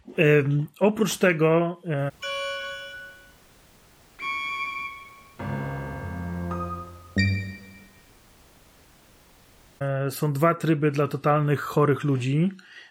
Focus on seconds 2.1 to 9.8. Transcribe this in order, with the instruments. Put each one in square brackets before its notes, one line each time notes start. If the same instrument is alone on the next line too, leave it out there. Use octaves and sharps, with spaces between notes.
[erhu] C#5 [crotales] F#6 D7 F#7
[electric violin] C#6 D7
[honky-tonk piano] G#1 [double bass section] C#2
[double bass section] F2 F3
[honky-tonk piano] D#6
[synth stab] G2 A#6 D7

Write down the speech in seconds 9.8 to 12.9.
są dwa tryby dla totalnych chorych ludzi,